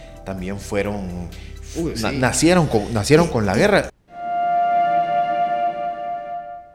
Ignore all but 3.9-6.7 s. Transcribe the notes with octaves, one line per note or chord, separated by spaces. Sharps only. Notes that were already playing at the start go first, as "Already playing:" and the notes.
D5 F5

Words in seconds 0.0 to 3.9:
también fueron, Uy, na- sí. nacieron, con, nacieron con la guerra.